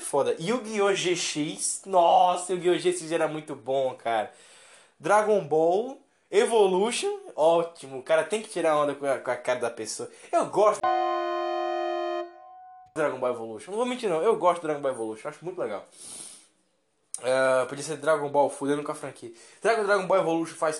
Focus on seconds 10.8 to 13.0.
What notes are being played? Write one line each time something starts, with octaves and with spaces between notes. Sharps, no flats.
F4 D#5 F#5 C6